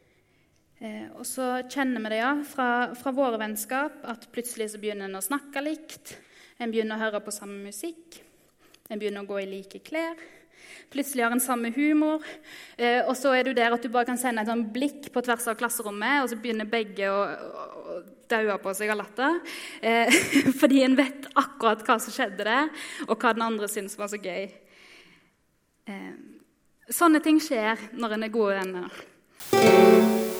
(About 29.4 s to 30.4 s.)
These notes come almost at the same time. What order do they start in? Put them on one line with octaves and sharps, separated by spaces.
G4 C4 A3 F#3